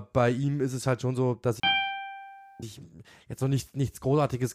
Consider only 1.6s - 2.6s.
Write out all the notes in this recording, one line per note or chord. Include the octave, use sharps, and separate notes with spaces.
G5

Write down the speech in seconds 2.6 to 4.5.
ich jetzt noch nicht nichts Großartiges